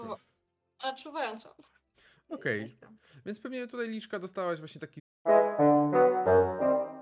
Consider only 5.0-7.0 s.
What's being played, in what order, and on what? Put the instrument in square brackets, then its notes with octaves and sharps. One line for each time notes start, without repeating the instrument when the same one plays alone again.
[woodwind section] E3 G#3
D3
F#3 B3
F#2
D#3 G3 C4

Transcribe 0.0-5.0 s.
czuwa- A czuwająco. Okej. Śpią. Więc pewnie tutaj Liszka dostałaś właśnie taki